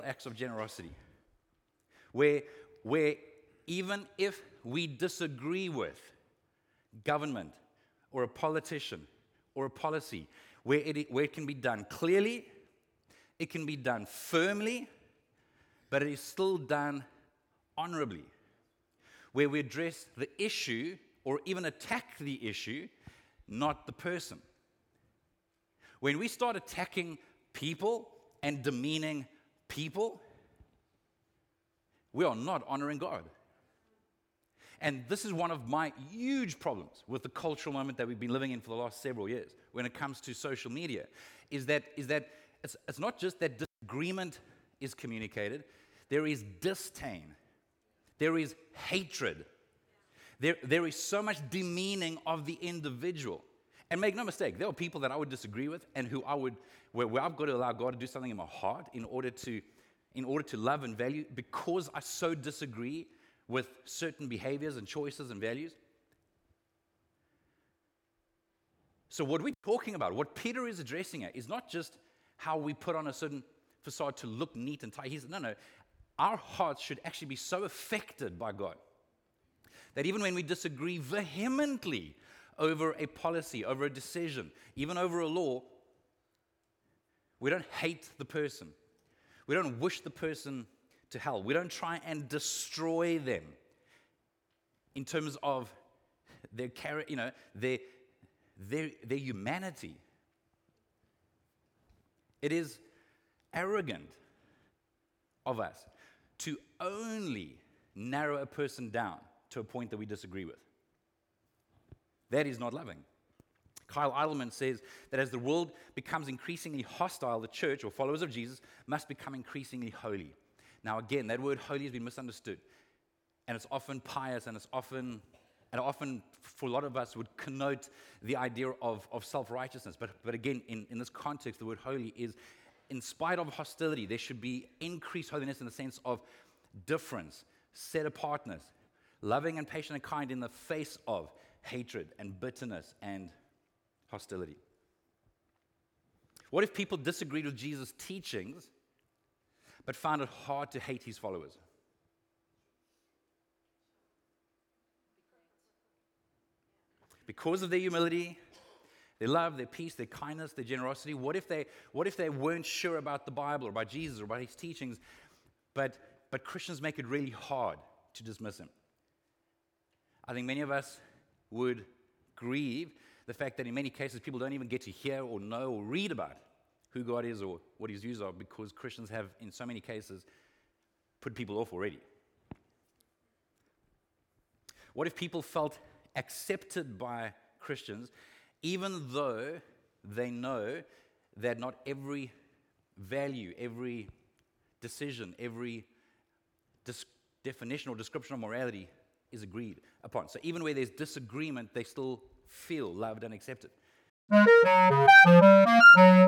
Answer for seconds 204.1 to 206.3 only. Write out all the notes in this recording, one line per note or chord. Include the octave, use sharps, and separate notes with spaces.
G#3
A#4
F#3
C#3
G5
F3
G3
A#3
F6
F#3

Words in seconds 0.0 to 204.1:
acts of generosity, where, where even if we disagree with government or a politician or a policy where it, where it can be done clearly, it can be done firmly, but it is still done honorably. Where we address the issue or even attack the issue, not the person. When we start attacking people and demeaning people, we are not honoring God. And this is one of my huge problems with the cultural moment that we've been living in for the last several years when it comes to social media is that, is that it's, it's not just that disagreement is communicated, there is disdain, there is hatred, there, there is so much demeaning of the individual. And make no mistake, there are people that I would disagree with and who I would, where, where I've got to allow God to do something in my heart in order to, in order to love and value because I so disagree with certain behaviors and choices and values. So, what we're talking about, what Peter is addressing here, is not just how we put on a certain facade to look neat and tidy. He's, no, no. Our hearts should actually be so affected by God that even when we disagree vehemently over a policy, over a decision, even over a law, we don't hate the person. we don't wish the person to hell. We don't try and destroy them in terms of their you know, their, their, their humanity. It is arrogant of us to only narrow a person down to a point that we disagree with. That is not loving. Kyle Idleman says that as the world becomes increasingly hostile, the church or followers of Jesus must become increasingly holy. Now, again, that word holy has been misunderstood. And it's often pious and it's often, and often for a lot of us would connote the idea of, of self righteousness. But, but again, in, in this context, the word holy is in spite of hostility, there should be increased holiness in the sense of difference, set apartness, loving and patient and kind in the face of hatred and bitterness and hostility. What if people disagreed with Jesus' teachings but found it hard to hate his followers? Because of their humility, their love, their peace, their kindness, their generosity. What if they, what if they weren't sure about the Bible or about Jesus or about his teachings, but, but Christians make it really hard to dismiss him? I think many of us would grieve the fact that in many cases people don't even get to hear or know or read about who God is or what his views are because Christians have, in so many cases, put people off already. What if people felt accepted by Christians even though they know that not every value, every decision, every dis- definition or description of morality is agreed upon. So even where there's disagreement, they still feel loved and accepted.